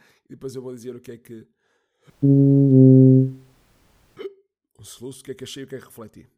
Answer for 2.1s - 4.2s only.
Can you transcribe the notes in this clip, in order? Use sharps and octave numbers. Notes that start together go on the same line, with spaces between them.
C#3
C3